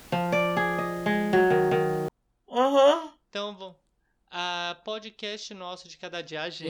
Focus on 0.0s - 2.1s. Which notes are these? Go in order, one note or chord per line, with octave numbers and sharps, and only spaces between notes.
F3
D5
G#4
D#5
G#3
F#3
D#3
D#3